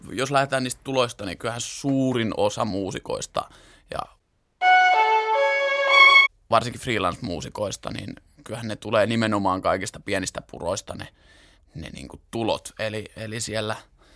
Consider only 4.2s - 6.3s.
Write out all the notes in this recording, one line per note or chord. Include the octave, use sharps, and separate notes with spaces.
F#5
A4
C#5
C#6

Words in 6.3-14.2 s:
varsinkin freelance-muusikoista, niin kyllähän ne tulee nimenomaan kaikista pienistä puroista ne, ne niin kuin tulot. Eli, eli siellä